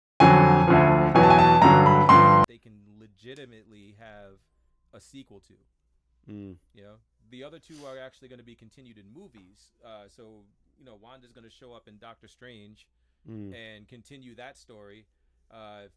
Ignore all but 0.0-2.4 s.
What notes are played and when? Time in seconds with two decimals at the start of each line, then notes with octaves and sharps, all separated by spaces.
0.20 F2 D3 F#3 G#5
0.68 D2 D3 F3
1.15 E2 B2 F#3 G#5
1.23 A5
1.30 G#5
1.39 A5
1.62 G2 D3 F#3 A#5
1.86 B5
2.09 G2 D3 F3 C6